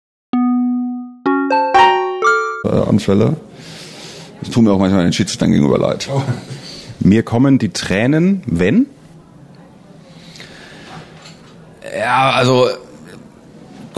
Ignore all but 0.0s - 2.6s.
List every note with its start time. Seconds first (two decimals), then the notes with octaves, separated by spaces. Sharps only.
0.33 B3
1.26 C#4 F#4
1.50 C5 A5
1.74 F#4 G5 A#5
2.22 A4 D6 F6